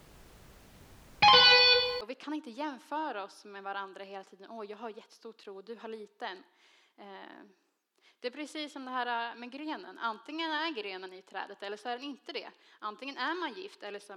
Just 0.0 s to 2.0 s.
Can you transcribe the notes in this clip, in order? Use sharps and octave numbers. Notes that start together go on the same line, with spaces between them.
G#5
C6
B4